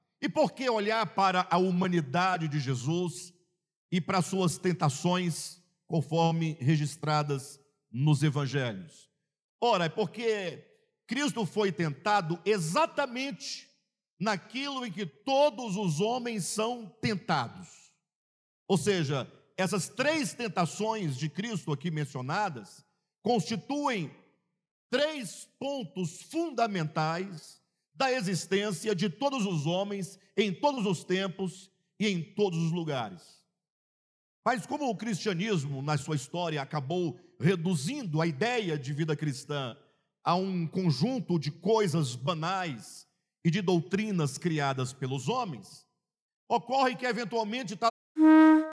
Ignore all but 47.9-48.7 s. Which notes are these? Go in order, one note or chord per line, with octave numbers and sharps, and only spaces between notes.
D#4